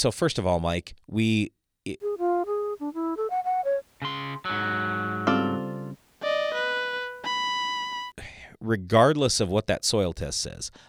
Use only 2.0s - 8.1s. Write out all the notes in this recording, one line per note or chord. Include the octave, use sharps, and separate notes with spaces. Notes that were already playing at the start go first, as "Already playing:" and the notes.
G#4
F4
G#4
D4
E4
A4
F#5
F#5
C#5
C#3 C6
G#2 F#3
C#3 G3 C4 F4 A4 D5
D5 D#5
B4
B5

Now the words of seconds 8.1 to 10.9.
regardless of what that soil test says,